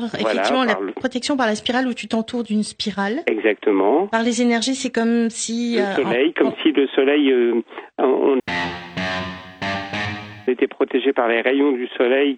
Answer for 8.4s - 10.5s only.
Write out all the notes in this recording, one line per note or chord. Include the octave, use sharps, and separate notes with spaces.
F2
F#2
G2
G#2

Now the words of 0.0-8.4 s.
Voilà, effectivement la le- protection par la spirale où tu t'entoures d'une spirale. Exactement. Par les énergies, c'est comme si Le euh, soleil, en- comme si le soleil, euh, on